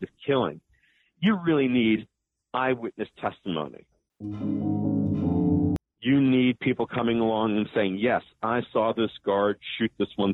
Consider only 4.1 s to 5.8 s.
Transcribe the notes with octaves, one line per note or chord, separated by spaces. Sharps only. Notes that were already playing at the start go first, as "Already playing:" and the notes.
G#2
D#3 G#3 C#4
G#2
D#3 G#3 C#4
G1
F2 D3
G1